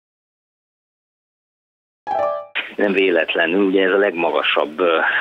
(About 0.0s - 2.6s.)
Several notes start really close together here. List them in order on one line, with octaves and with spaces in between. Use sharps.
G#5 G5 E5 D5 D6